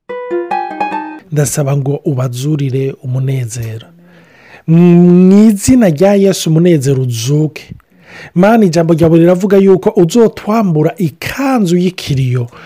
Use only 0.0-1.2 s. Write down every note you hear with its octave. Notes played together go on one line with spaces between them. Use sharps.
B4
F4
G4 G#5
D#4
G#5
D#4 A5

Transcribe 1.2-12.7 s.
Ndasaba ngo ubazurire umunezero. Mu izina rya yesu umunezero uzuke. Mani ijambo ryawe riravuga yuko uzotwambura ikanzu y'ikiriyo